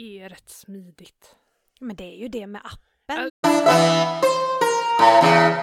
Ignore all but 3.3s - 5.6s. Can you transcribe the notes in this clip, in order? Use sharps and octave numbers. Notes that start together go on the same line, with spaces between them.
D4 E4
E3 B3 E5
C5
A#4
A2
E2 C#3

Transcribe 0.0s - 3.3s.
är rätt smidigt. Men det är ju det med appen